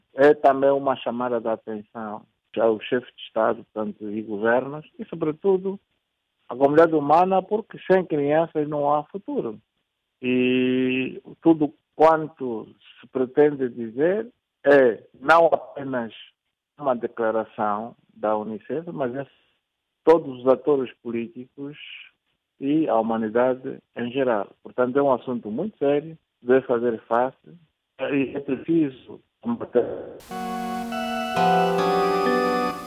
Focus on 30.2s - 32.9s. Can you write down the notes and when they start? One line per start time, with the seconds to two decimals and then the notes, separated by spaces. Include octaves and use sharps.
30.31 F#3 A#3
30.92 E5 F#5
31.36 F3 B3 G4
31.78 F#3 C#4 D4 D#6
32.26 B3 B4 A6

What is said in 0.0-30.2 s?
é também uma chamada de atenção ao chefe de Estado portanto, e governos e, sobretudo, à comunidade humana, porque sem crianças não há futuro. E tudo quanto se pretende dizer é não apenas uma declaração da Unicef, mas é todos os atores políticos e a humanidade em geral. Portanto, é um assunto muito sério, deve fazer face e é preciso combater.